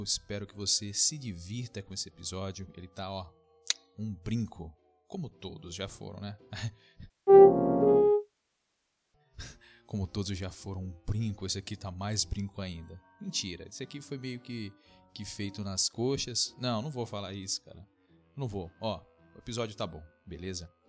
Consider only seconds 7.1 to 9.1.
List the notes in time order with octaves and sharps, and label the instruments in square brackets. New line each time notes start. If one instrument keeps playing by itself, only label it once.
[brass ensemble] C#2 C3 F3 A#3 C#4 G4
G#4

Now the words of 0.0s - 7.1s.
Espero que você se divirta com esse episódio. Ele tá, ó, um brinco. Como todos já foram, né?